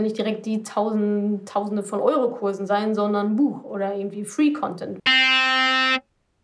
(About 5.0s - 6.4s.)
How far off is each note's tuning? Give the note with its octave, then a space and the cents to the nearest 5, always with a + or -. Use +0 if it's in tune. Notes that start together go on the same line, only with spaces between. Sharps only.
C4 -5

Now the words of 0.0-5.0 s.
nicht direkt die Tausend, Tausende von Euro-Kursen sein, sondern Buch oder irgendwie Free-Content,